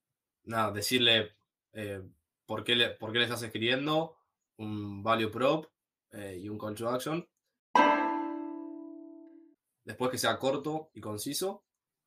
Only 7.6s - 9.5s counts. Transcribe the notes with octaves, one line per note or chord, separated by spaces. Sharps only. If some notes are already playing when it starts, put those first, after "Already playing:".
D4 E4 C5 B5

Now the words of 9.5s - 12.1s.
después que sea corto y conciso.